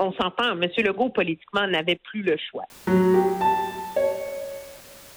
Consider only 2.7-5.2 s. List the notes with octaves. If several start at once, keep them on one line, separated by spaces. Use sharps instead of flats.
F#3
G4
A5
C#5